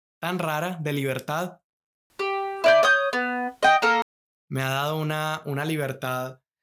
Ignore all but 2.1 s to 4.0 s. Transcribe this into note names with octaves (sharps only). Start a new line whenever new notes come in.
G4
E4 D5 G6
C#5 D#6 G6
B3
D#5 G5
A#3 A4 A#4 F5